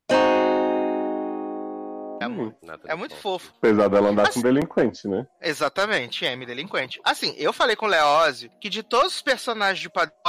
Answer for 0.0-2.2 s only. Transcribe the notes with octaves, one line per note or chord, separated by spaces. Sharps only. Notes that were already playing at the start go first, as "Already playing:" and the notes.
G#3 C4 D#4 F#4